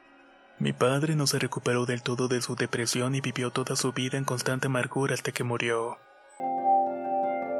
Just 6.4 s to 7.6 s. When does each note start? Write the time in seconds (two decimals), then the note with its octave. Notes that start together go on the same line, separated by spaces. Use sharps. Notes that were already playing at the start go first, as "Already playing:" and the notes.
Already playing: C3 F3 C4 C5 F5
6.57 D5 G5
6.86 F5 A5
7.04 D5 G5
7.23 C5 F5
7.42 A4 D5